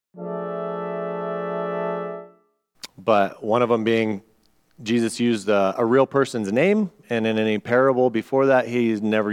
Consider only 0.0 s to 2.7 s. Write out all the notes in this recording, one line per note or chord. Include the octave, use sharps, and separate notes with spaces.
F3 A3 D4 G#4 D5 E5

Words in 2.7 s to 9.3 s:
but one of them being Jesus used a, a, real person's name, and in any parable before that, he's never